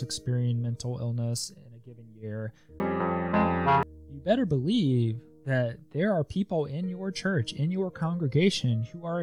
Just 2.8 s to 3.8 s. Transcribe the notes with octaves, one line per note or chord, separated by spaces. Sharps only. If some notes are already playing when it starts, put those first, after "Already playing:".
Already playing: F2 G3 C#4
F2
F2 G#3
C#3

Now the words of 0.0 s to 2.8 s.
experiencing mental illness in a given year,